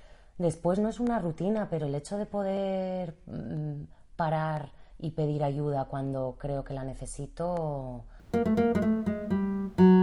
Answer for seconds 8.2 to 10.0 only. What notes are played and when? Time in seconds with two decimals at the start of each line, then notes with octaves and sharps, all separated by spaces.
8.34 A#3
8.46 A3
8.57 A#3
8.75 G#3
8.82 A3
9.06 G#3
9.30 G3
9.78 F#3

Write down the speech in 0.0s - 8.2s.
después no es una rutina, pero el hecho de poder parar y pedir ayuda cuando creo que la necesito,